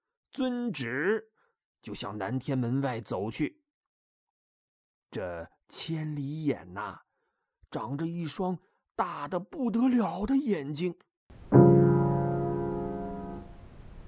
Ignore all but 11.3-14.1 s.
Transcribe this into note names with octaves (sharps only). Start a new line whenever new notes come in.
G2 C#3 F3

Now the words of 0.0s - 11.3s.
遵旨，就向南天门外走去。这千里眼呐，长着一双大的不得了的眼睛，